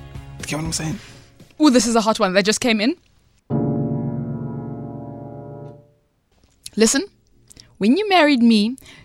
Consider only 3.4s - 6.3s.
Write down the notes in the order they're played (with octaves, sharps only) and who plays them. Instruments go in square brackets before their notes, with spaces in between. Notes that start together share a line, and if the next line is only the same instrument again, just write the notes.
[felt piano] D2 A#2 C#3 E3